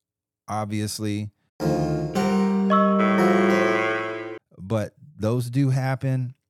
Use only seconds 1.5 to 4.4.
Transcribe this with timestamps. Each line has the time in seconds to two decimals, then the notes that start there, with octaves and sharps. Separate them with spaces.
1.60 D2 D#3 F3
2.15 G3 G4 A#4 C5 F#5
2.70 D#5 C#6 E6
2.99 A2
3.18 F3 F4 F#4
3.50 C4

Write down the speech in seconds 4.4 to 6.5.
but those do happen.